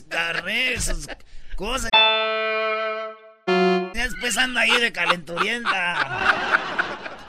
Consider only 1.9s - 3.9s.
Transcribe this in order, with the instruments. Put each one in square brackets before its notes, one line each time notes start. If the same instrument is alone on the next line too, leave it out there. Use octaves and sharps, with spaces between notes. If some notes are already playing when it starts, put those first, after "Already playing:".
[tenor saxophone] A3 [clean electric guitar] A5
[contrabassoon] F#3 [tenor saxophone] F4